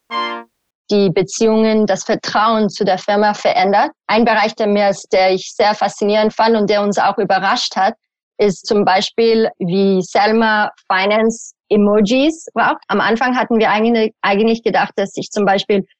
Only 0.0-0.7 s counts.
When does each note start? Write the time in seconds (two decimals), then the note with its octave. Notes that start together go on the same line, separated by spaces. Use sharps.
0.11 A#3 D4 F4 C6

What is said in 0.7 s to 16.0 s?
die Beziehungen, das Vertrauen zu der Firma verändert. Ein Bereich, der mir, der ich sehr faszinierend fand und der uns auch überrascht hat, ist zum Beispiel, wie Selma Finance Emojis braucht. Am Anfang hatten wir eigentlich, gedacht, dass sich zum Beispiel